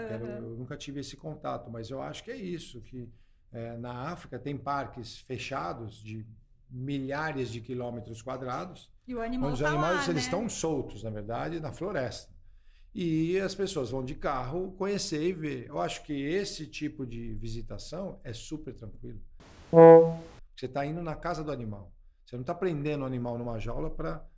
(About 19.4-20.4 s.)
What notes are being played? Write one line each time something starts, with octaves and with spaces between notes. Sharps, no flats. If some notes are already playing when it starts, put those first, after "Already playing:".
E3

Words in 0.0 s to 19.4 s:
Uhum. Eu, quero, eu, nunca tive esse contato, mas eu acho que é isso. Que é, na África tem parques fechados de milhares de quilômetros quadrados. E o animal onde tá os animais lá, eles né? estão soltos, na verdade, na floresta. E as pessoas vão de carro conhecer e ver. Eu acho que esse tipo de visitação é super tranquilo.